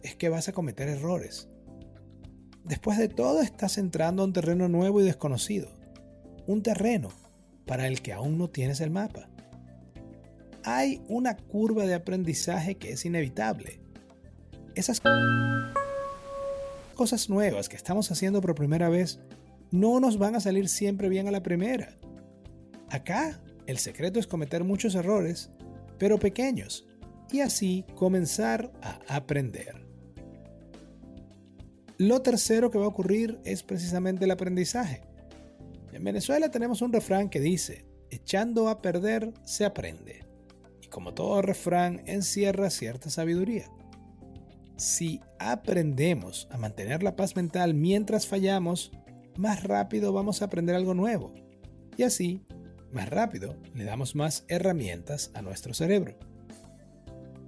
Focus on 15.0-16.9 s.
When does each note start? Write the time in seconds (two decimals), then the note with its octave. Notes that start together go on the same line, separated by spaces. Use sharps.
15.05 A#2 C#4 E6 G6
15.76 C#5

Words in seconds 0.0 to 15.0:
es que vas a cometer errores. Después de todo estás entrando a un terreno nuevo y desconocido. Un terreno para el que aún no tienes el mapa. Hay una curva de aprendizaje que es inevitable. Esas